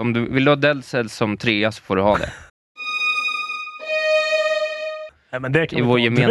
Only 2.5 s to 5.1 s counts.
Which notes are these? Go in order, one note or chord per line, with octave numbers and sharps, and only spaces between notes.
D#6
D#5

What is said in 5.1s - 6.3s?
Nej, men det kan i vi vår gemensamma.